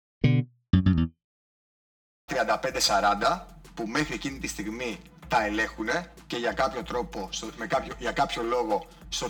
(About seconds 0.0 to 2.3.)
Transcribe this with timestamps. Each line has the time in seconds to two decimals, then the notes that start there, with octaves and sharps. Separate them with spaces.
0.24 B2 D3
0.73 F#2
0.86 F#2
0.97 E2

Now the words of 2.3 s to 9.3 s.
35-40, που μέχρι εκείνη τη στιγμή τα ελέγχουν και για κάποιο τρόπο, στο- με κάποιο, για κάποιο λόγο στο